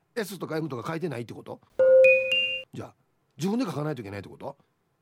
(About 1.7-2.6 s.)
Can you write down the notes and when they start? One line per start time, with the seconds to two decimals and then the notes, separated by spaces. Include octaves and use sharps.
1.79 C5
2.04 D#7
2.32 F7